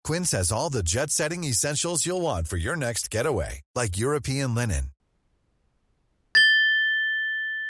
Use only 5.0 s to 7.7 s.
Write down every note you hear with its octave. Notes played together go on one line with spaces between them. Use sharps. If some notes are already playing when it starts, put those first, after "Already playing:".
A6 G7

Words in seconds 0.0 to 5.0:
Quince has all the jet-setting essentials you'll want for your next getaway, like European linen,